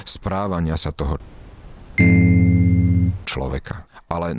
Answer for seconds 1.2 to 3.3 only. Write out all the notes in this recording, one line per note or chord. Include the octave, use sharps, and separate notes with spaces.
F2 G#2 C7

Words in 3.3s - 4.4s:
človeka. Ale